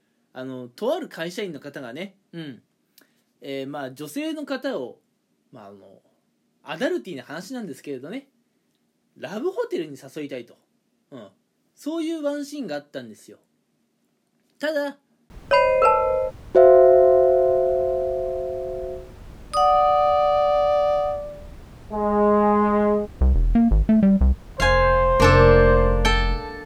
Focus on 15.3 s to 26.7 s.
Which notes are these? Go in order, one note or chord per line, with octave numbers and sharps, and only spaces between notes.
C5 C#5 D#5 B5
A#4 B4 A5
F#4 C5 E5 F5
D5 F#5 D#6
G#3
C2
E1
A#3
G#1
A3
G3
C2
F1 C5 F5 G#5
F1 A#3 D4 A4
A4 G5